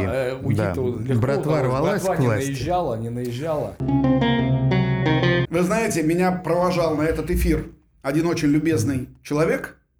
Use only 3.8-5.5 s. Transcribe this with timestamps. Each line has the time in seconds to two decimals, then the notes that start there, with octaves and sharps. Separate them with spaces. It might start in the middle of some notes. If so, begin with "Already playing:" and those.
Already playing: C#2 C3
3.88 C#4
4.04 C4
4.21 A#3
4.38 C#2 C3
4.71 F#3
5.06 C#2 C3 D#3
5.23 F3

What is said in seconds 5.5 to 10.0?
Вы знаете, меня провожал на этот эфир один очень любезный человек,